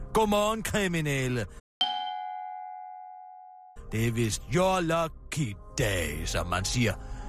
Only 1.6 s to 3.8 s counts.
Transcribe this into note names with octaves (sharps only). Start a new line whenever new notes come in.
F#5 G#5 G7